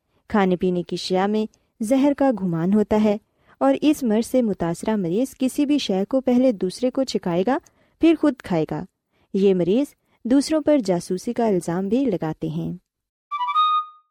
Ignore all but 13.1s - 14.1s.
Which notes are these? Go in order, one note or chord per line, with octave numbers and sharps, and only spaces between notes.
D6
B5
D6
D#6